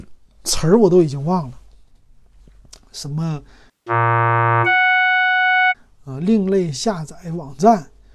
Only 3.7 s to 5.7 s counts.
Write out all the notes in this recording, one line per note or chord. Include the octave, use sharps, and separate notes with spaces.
A#2
F#5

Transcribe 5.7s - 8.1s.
呃，另类下载网站，